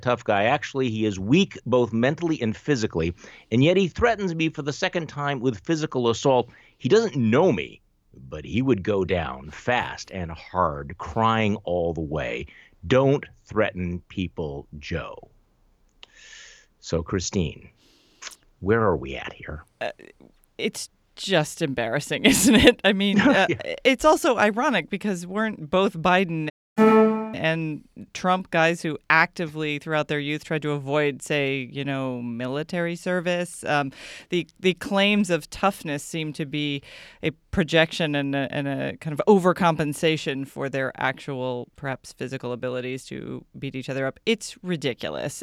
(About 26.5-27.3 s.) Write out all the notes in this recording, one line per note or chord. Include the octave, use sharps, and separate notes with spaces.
A3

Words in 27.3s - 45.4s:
and Trump guys who actively throughout their youth tried to avoid, say, you know, military service? Um, the the claims of toughness seem to be a projection and a, and a kind of overcompensation for their actual, perhaps physical abilities to beat each other up. It's ridiculous,